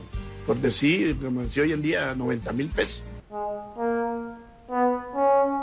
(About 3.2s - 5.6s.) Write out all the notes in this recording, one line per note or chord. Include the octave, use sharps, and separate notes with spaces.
G#3
A#3
B3
C#4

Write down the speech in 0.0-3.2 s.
por decir, como decía hoy en día, 90 mil pesos